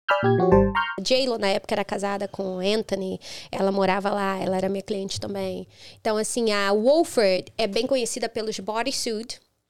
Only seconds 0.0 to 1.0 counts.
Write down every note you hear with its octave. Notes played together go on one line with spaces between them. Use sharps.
D5 G#5 B5 E6 F6 G6
A#2 G4 G#6
F3 F#4 G4 C#5
G#1 G3 C5 A5
A#5 C6 C#6 F6 G6